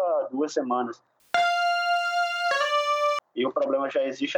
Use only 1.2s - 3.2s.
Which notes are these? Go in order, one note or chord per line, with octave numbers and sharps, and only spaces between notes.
F5
C#5
D5